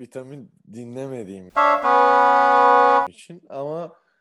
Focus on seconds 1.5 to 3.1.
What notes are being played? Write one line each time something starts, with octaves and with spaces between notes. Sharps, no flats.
D4 C#5 E5 F5
B3 C#4 B4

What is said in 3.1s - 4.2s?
için ama